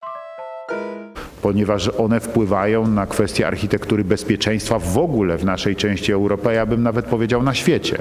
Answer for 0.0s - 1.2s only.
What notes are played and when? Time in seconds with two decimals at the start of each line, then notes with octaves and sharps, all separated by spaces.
0.03 E5 C6 D6
0.15 D5
0.38 C5 A5
0.69 G#3 E4 F4 A#4 B4 E5 F6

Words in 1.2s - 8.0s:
ponieważ one wpływają na kwestie architektury bezpieczeństwa w ogóle w naszej części Europy, a ja bym nawet powiedział na świecie.